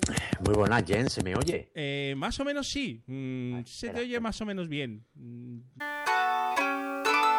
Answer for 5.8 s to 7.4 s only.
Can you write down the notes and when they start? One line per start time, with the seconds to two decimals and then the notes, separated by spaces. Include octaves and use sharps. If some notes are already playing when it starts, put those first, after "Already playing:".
Already playing: D4
6.06 B3 F#4 A4 F#6
6.56 C#4 E4
6.60 G4
7.05 B3 D4 F#4 A4 E6
7.14 D6
7.23 E6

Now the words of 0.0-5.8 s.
Muy buena, Jen, ¿se me oye? Eh, más o menos sí. Mm, se te oye más o menos bien. Mm,